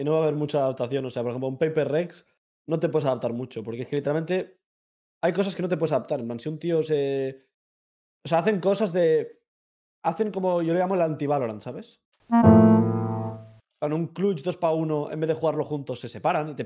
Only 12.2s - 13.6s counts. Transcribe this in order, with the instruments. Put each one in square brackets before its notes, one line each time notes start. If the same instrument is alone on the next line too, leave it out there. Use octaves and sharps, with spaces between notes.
[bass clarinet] A#3
[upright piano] A2 F3 A#3 [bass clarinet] A3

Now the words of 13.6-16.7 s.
En un clutch 2 para 1, en vez de jugarlo juntos, se separan y te